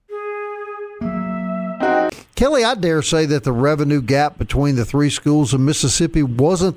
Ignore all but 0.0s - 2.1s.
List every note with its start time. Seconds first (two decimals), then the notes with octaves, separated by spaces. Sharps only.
0.10 G#4
1.01 F#3 A#3 E5
1.80 C4 D#4 F#4 G5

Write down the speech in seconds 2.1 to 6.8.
Kelly, I dare say that the revenue gap between the three schools in Mississippi wasn't